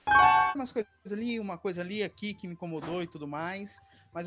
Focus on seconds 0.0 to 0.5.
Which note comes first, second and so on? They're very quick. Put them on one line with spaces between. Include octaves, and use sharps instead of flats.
G#5 G6 C#6 F#5 A5